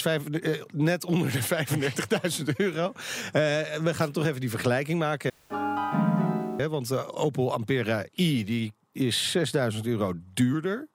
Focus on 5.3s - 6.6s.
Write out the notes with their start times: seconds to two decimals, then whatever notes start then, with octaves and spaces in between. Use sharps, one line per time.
5.50 G#2 D4 G#4 G#5 D6 F6
5.76 G5 B5 D#6
5.91 D#3 F3 G#3 A3 C#4 D#4
6.17 A3 D#4 F#4 G4 E5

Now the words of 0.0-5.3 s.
Vijf, eh, net onder de 35.000 euro. Eh, we gaan toch even die vergelijking maken.